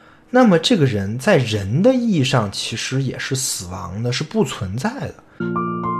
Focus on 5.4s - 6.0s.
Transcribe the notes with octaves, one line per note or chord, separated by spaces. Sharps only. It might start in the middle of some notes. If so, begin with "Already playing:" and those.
Already playing: A#2 F3 F6
D6
C6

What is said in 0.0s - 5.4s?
那么这个人在人的意义上其实也是死亡的，是不存在的。